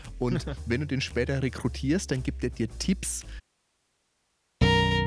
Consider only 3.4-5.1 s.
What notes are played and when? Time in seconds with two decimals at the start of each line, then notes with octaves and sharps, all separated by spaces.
4.61 B1 F#2 D#3 A#4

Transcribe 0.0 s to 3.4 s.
Und wenn du den später rekrutierst, dann gibt er dir Tipps,